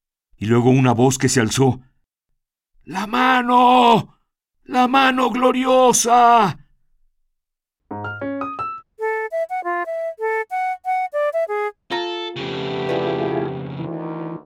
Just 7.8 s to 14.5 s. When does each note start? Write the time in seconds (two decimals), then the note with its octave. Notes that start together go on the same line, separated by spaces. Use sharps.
7.91 G#2
8.04 F6
8.21 C#4
8.41 D#6
8.59 E6
9.00 A4
9.32 E5
9.50 F#5
9.64 F4
9.86 E5
10.19 A4
10.51 F#5
10.85 F#5
11.13 D5
11.33 E5
11.48 G#4
11.91 F4 A4 A#5
12.36 F2 C#3 A3 B3 G4
12.89 E4 F4 G#4 B4 D5
13.79 D2 D#3 E3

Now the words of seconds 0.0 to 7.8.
y luego una voz que se alzó. ¡La mano! ¡La mano gloriosa!